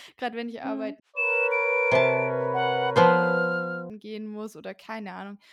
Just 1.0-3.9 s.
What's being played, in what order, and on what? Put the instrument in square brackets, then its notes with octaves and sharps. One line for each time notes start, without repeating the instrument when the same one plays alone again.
[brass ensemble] A#4 B4 C#5 [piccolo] E7
[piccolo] D7
[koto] C3 A5
[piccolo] F#5
[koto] F3 B3 C5 [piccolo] F6